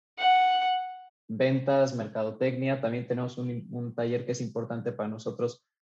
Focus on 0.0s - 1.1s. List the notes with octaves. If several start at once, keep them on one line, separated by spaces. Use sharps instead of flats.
F#5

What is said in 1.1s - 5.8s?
ventas, mercadotecnia. También tenemos un, taller que es importante para nosotros